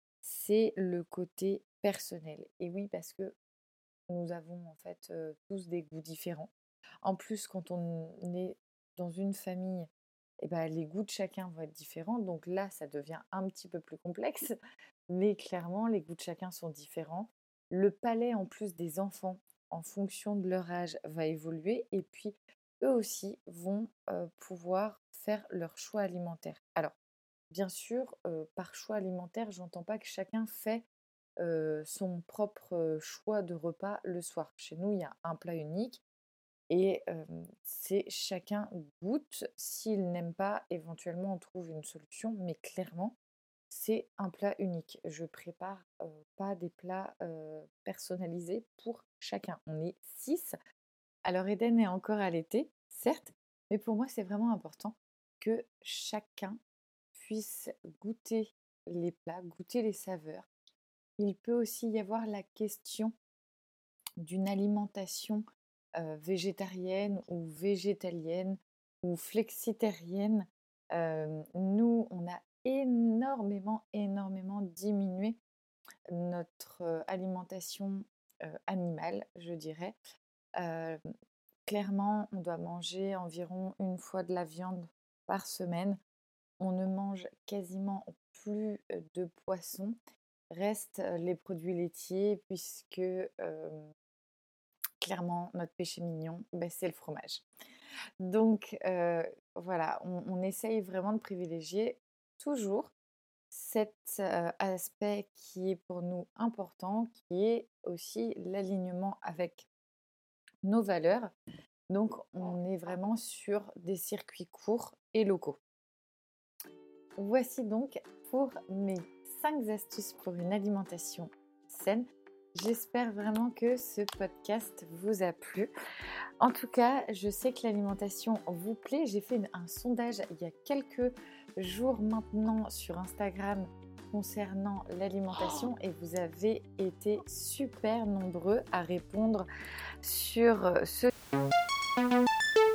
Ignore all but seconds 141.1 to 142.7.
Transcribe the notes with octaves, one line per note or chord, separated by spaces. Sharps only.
C#3
F5
C#6
C#6
B3
B3
A5
A6
A4